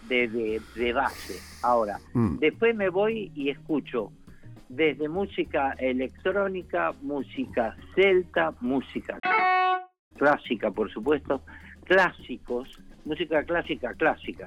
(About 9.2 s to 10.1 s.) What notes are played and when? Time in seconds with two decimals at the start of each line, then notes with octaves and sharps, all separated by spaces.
9.25 F#4
9.32 A4
9.39 F#4